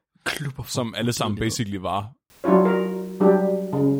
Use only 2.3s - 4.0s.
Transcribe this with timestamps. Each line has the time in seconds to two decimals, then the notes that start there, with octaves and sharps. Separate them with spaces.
2.44 F#3 D4 E4 F4 C#5
2.65 A#4
3.21 F#3 G3 D4 G4
3.73 C#3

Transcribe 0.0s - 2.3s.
Klubber for Som alle sammen basically var